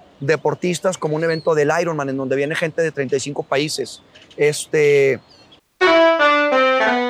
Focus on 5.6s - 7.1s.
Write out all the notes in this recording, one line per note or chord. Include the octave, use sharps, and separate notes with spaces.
F#4
E4
D4
C4
A3
B3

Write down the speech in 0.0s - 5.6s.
deportistas como un evento del Ironman en donde viene gente de 35 países, este,